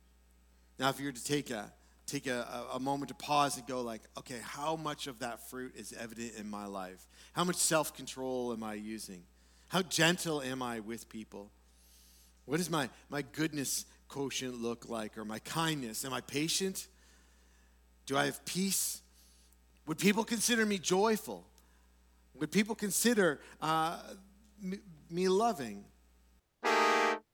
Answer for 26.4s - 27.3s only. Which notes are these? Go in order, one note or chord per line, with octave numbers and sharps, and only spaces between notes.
A3 A#3 D#4 G4 G#4